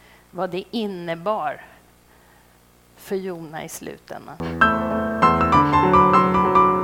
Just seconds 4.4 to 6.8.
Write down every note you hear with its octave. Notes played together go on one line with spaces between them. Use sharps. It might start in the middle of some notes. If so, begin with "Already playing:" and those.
Already playing: E2
A3 E6 G6
A3
E2 C6 E6
E6
D3 B5 D6
A5 C6
F#3
B5 D6
F#3 C6 E6
B5 D6
F#3
B5 D6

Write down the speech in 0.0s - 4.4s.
vad det innebar för Jona i slutändan.